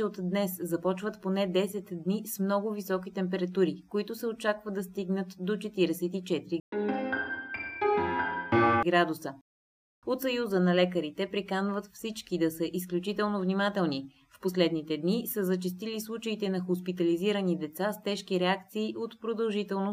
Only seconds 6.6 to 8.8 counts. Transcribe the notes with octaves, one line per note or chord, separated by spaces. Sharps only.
G#3
C4
G6
D7
G#4
F2
G6
A#2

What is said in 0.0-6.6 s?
от днес започват поне 10 дни с много високи температури, които се очаква да стигнат до 44